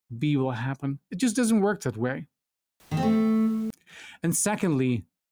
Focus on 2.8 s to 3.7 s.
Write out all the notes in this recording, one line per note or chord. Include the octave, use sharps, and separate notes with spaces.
D#3
C4
A3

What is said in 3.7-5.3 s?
And secondly,